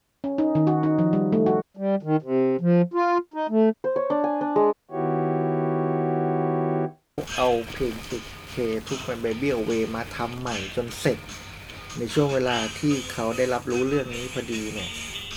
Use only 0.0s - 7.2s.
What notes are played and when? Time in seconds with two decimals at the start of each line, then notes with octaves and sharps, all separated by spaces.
0.24 C#4
0.38 D#4
0.55 D#3
0.67 F#4
0.83 D#4
0.99 F3
1.13 G3
1.32 A3
1.46 F#4
1.77 G3
2.03 D#3
2.22 C3
2.61 F3
2.94 F4
3.34 D#4
3.49 A3
3.84 C5
3.96 C#5
4.10 D4
4.24 G#5
4.41 D4
4.56 G#3
4.91 D#3 B3 E4 F#4 G4 C#5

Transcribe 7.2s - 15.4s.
เอาเพลงเคทุกมันเบบี้เอาเวมาทำใหม่จนเสร็จในช่วงเวลาที่เขาได้รับรู้เรื่องนี้พอดีเนี่ย